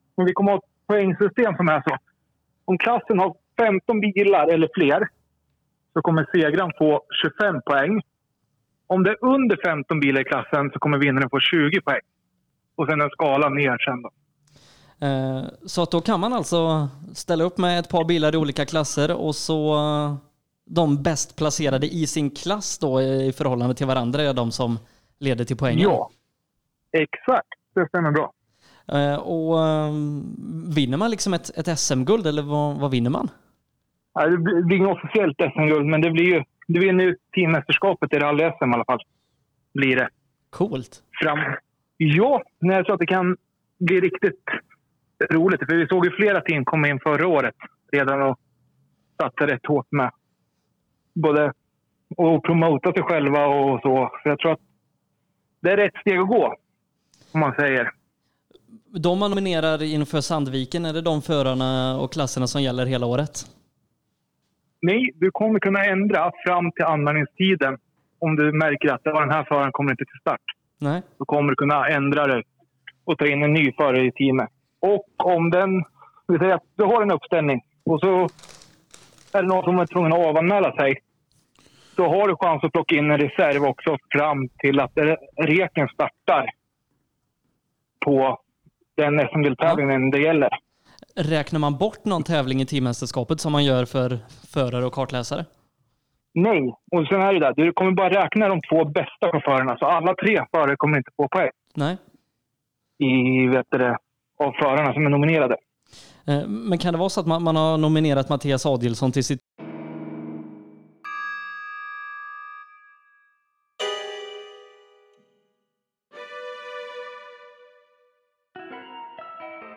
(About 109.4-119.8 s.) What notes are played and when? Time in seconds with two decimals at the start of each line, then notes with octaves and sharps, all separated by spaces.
109.59 A#2 D#3 G#3 E4
111.04 D6 D#6 G#6 D7
113.80 G4 G#4 B4 D5 D#5
116.13 B4 D5
118.56 E4 F#4
118.70 C4 A#4 F#5 B5
118.82 A#5
119.19 E5 E6
119.40 E4 D#5 F#5
119.61 A3 G4 A4 C5 D#5